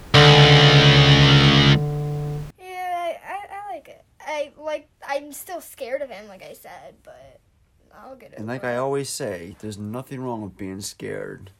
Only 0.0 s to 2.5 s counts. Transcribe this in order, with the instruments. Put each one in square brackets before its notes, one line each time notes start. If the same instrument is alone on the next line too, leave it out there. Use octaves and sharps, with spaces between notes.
[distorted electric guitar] C#2 [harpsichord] D3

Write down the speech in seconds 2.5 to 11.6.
yeah, I, I, I like it. I like. I'm still scared of him, like I said, but I'll get it. And like I always say, there's nothing wrong with being scared.